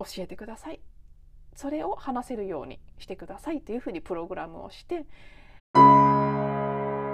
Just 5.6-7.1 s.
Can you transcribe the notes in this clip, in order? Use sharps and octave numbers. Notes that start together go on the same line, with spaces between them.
C#2 C#3 G#3 B5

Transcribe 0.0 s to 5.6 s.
えてください。それを話せるようにしてくださいというふうにプログラムをして